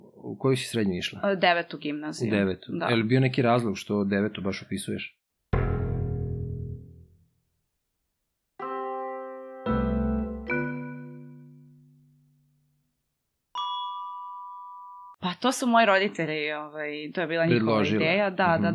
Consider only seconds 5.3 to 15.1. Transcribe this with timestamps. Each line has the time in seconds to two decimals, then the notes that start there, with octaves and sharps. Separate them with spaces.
5.53 E1 F#2
8.59 C4 G4
9.66 C2 A3 B3 G4 B4 E5
10.47 D3 B3 F4 B4
13.55 B5 D6